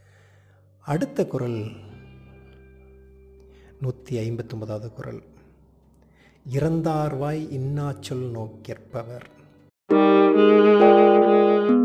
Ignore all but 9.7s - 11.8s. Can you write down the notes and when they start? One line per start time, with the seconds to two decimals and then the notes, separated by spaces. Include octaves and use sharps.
9.91 G3 D#4 G4 A#4
10.36 G#3
10.80 F4 A#4 D5 G5
11.25 G#3
11.69 B3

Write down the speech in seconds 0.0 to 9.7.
அடுத்த குரல் நூற்றி ஐம்பத்தொம்பதாவது குரல். இறந்தார்வாய் இன்னாச்சொல் நோக்கிற்பவர்.